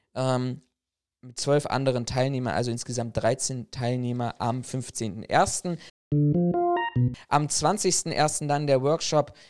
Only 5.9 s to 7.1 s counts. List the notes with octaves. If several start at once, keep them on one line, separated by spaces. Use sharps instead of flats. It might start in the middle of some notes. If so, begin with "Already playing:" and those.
D3
F3
F4
A#5
B2